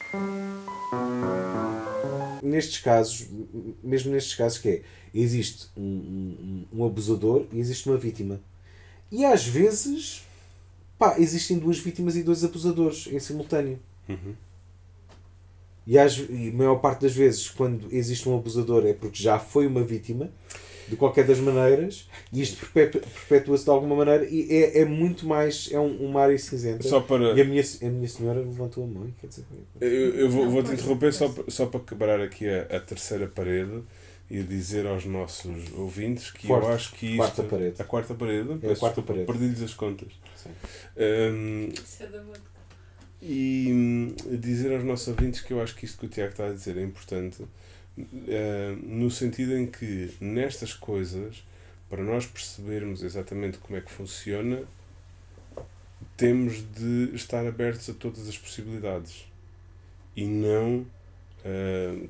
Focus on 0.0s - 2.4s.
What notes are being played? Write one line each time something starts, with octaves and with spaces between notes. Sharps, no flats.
C7
G3
B5
B2
F#2
A2
C5
C#3
G#5